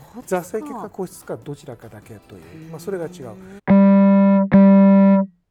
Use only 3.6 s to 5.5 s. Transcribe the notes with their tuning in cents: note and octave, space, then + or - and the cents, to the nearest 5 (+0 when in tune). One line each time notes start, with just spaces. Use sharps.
G3 +10
G3 +0